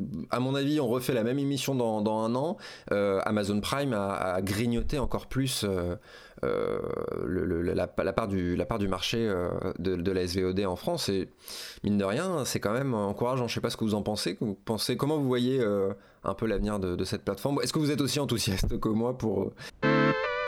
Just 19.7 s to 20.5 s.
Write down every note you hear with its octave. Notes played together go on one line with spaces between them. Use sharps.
D3 A3 C4 E4 A4 C5
B4 D5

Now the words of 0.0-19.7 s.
à mon avis, on refait la même émission dans, un an. Amazon Prime a, grignoté encore plus euh, la, part du, marché euh, de, la SVOD en France. Et mine de rien, c'est quand même encourageant. Je sais pas ce que vous en pensez. Pensez comment vous voyez euh, un peu l'avenir de, cette plateforme. Est-ce que vous êtes aussi enthousiaste que moi pour,